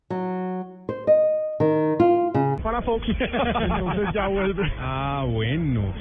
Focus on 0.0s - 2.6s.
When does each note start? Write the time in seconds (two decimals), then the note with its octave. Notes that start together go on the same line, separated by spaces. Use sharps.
0.10 F#3
0.89 C5
1.07 D#5
1.60 D#3
2.00 F4
2.34 C#3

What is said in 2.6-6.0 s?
para Fox, entonces ya vuelve. Ah, bueno.